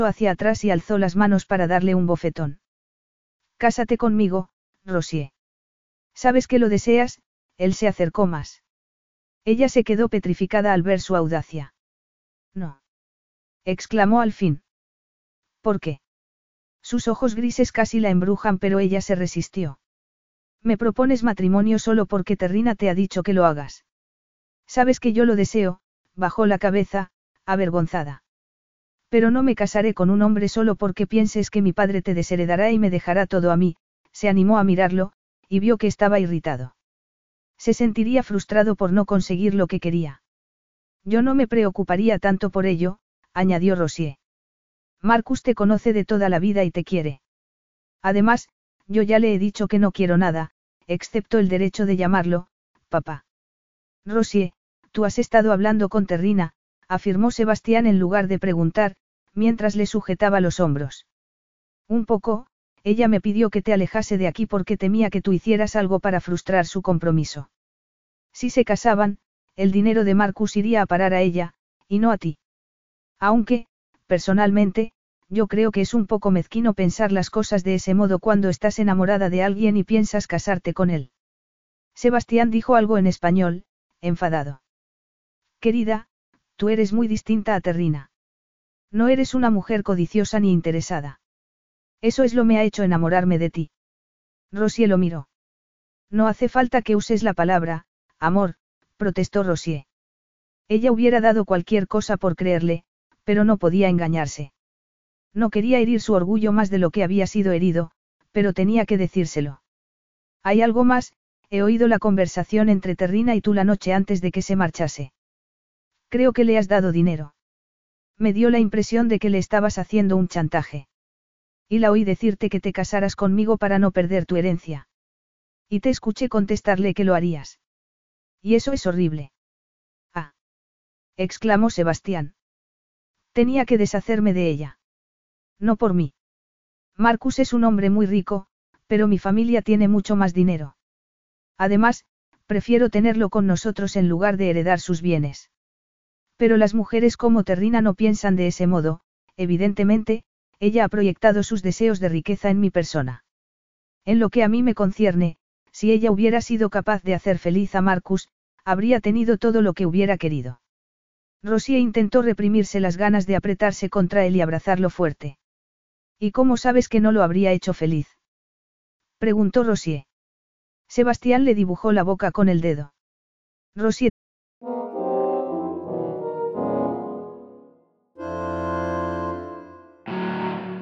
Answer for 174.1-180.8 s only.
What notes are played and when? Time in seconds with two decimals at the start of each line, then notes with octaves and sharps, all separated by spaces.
174.63 G#3 A#3 B3
174.94 F#3 C4 D#4 G4 C5
175.47 F2 E4
175.85 G2 B2 D#3 E3 F#3
176.19 A#4
176.53 E2 A#2 F#3 G#3 B3 C#4
178.18 F2 D4 E4 F4 C5
180.08 A2 F#3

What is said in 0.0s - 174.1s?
hacia atrás y alzó las manos para darle un bofetón. Cásate conmigo, Rosie. Sabes que lo deseas, él se acercó más. Ella se quedó petrificada al ver su audacia. No. exclamó al fin. ¿Por qué? Sus ojos grises casi la embrujan, pero ella se resistió. Me propones matrimonio solo porque Terrina te ha dicho que lo hagas. Sabes que yo lo deseo, bajó la cabeza, avergonzada. Pero no me casaré con un hombre solo porque pienses que mi padre te desheredará y me dejará todo a mí, se animó a mirarlo, y vio que estaba irritado. Se sentiría frustrado por no conseguir lo que quería. Yo no me preocuparía tanto por ello, añadió Rosier. Marcus te conoce de toda la vida y te quiere. Además, yo ya le he dicho que no quiero nada, excepto el derecho de llamarlo, papá. Rosier, tú has estado hablando con Terrina, afirmó Sebastián en lugar de preguntar, mientras le sujetaba los hombros. Un poco, ella me pidió que te alejase de aquí porque temía que tú hicieras algo para frustrar su compromiso. Si se casaban, el dinero de Marcus iría a parar a ella, y no a ti. Aunque, personalmente, yo creo que es un poco mezquino pensar las cosas de ese modo cuando estás enamorada de alguien y piensas casarte con él. Sebastián dijo algo en español, enfadado. Querida, tú eres muy distinta a Terrina. No eres una mujer codiciosa ni interesada. Eso es lo me ha hecho enamorarme de ti. Rosier lo miró. No hace falta que uses la palabra, amor, protestó Rosier. Ella hubiera dado cualquier cosa por creerle, pero no podía engañarse. No quería herir su orgullo más de lo que había sido herido, pero tenía que decírselo. Hay algo más, he oído la conversación entre Terrina y tú la noche antes de que se marchase. Creo que le has dado dinero. Me dio la impresión de que le estabas haciendo un chantaje. Y la oí decirte que te casaras conmigo para no perder tu herencia. Y te escuché contestarle que lo harías. Y eso es horrible. Ah. exclamó Sebastián. Tenía que deshacerme de ella. No por mí. Marcus es un hombre muy rico, pero mi familia tiene mucho más dinero. Además, Prefiero tenerlo con nosotros en lugar de heredar sus bienes. Pero las mujeres como Terrina no piensan de ese modo, evidentemente, ella ha proyectado sus deseos de riqueza en mi persona. En lo que a mí me concierne, si ella hubiera sido capaz de hacer feliz a Marcus, habría tenido todo lo que hubiera querido. Rosie intentó reprimirse las ganas de apretarse contra él y abrazarlo fuerte. ¿Y cómo sabes que no lo habría hecho feliz? preguntó Rosie. Sebastián le dibujó la boca con el dedo. Rosie